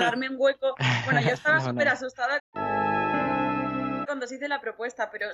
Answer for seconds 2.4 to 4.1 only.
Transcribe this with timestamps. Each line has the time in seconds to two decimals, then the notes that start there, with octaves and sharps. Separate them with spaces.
2.56 G#1 A4 E5 G#5 A5
3.14 C2 C4 D4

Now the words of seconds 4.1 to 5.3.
cuando se hice la propuesta, pero